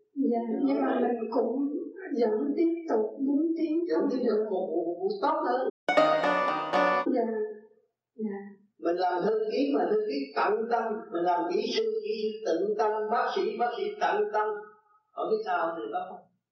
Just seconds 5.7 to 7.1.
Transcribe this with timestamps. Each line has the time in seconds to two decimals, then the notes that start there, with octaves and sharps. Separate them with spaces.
5.89 F#5
5.97 D#3 D#5 F5
6.23 F#3 B3 D4
6.48 D#3
6.73 F#3 B3 D4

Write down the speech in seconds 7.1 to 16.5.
Dạ dạ mình làm thư ký mà thư ký tận tâm. Mình làm kỹ sư kỹ sư tận tâm. Bác sĩ bác sĩ tận tâm. Ở cái sao thì đó không?